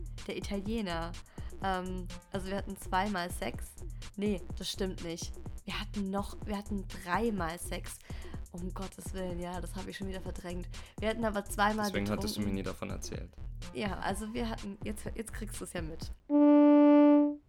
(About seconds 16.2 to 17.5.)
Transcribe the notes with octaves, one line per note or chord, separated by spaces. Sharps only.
D4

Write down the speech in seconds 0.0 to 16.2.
der Italiener. Ähm, also wir hatten zweimal Sex. Nee, das stimmt nicht. Wir hatten noch, wir hatten dreimal Sex. Um Gottes Willen, ja, das habe ich schon wieder verdrängt. Wir hatten aber zweimal Deswegen getrunken. hattest du mir nie davon erzählt. Ja, also wir hatten, jetzt, jetzt kriegst du es ja mit.